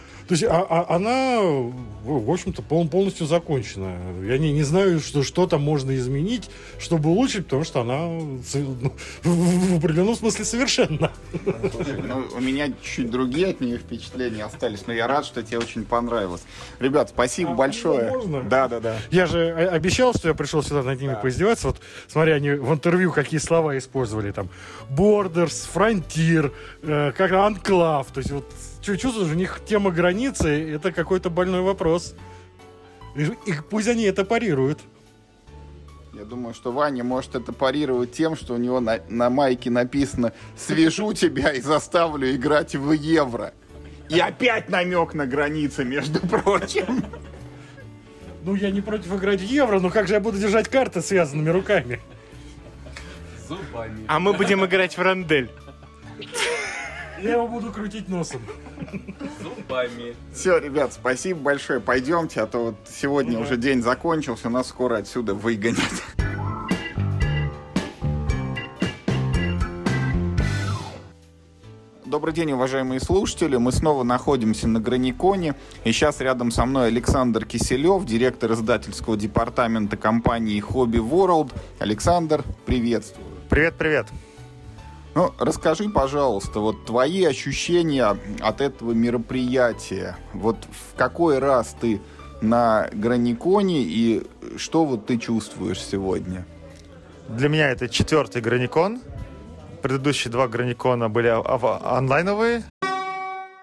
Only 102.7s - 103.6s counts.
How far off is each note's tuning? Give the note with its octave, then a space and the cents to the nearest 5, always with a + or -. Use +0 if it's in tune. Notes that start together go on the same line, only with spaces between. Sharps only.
F#4 +45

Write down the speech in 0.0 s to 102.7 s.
То есть а- а- она, в общем-то, пол- полностью закончена. Я не, не знаю, что, что там можно изменить, чтобы улучшить, потому что она ну, в, в определенном смысле совершенна. Слушай, ну, у меня чуть другие от нее впечатления остались, но я рад, что тебе очень понравилось. Ребят, спасибо А, большое. можно? Да, да, да. Я же о- обещал, что я пришел сюда над ними поиздеваться. Вот смотри, они в интервью какие слова использовали. Там Borders, Frontier, э, как Анклав. То есть вот чувствуешь, у них тема границы это какой-то больной вопрос. И, и пусть они это парируют. Я думаю, что Ваня может это парировать тем, что у него на, на майке написано «Свяжу тебя и заставлю играть в евро». И опять намек на границы, между прочим. Ну, я не против играть в евро, но как же я буду держать карты связанными руками? Зубами. А мы будем играть в рандель. Я его буду крутить носом. Зубами. Все, ребят, спасибо большое. Пойдемте, а то вот сегодня уже день закончился, нас скоро отсюда выгонят. Добрый день, уважаемые слушатели. Мы снова находимся на Граниконе. И сейчас рядом со мной Александр Киселев, директор издательского департамента компании Hobby World. Александр, приветствую. Привет, привет. Ну, расскажи, пожалуйста, вот твои ощущения от этого мероприятия. Вот в какой раз ты на Граниконе и что вот ты чувствуешь сегодня? Для меня это четвертый Граникон. Предыдущие два Граникона были онлайновые.